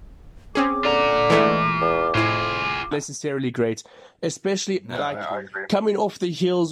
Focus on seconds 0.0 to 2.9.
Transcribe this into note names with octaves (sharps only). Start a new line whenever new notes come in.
C4 C#4 G#4 D6
D3 F4 A#5
E3 G#3 A3
E2
F2 A2 E4 F4 G#4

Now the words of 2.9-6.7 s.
necessarily great. Especially like I agree. coming off the heels